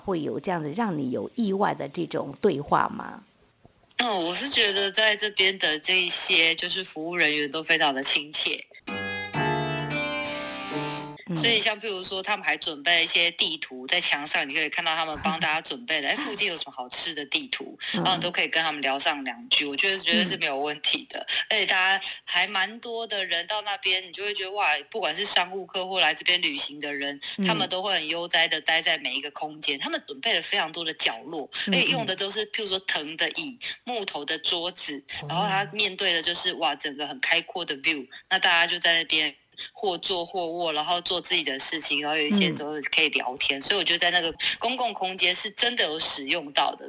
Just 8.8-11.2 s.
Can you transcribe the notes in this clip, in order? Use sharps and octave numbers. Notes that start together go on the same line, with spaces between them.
G2 G#4
D#2 D3 A3 E4 F4 G#4 A4
C4 D4
C3 G3
D3 D#4 A4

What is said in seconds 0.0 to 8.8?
会有这样子让你有意外的这种对话吗？嗯，我是觉得在这边的这一些就是服务人员都非常的亲切。